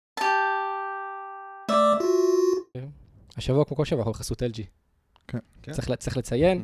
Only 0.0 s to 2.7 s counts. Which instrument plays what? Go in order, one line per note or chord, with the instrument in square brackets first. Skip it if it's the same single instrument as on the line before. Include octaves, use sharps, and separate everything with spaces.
[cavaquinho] G4 A5
[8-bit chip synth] A3 D5 D6 [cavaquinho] E5
[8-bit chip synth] F4 F#4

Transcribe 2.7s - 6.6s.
והשבוע, כמו כל שבוע, אנחנו בחסות LG. כן. כן. צריך, צריך לציין.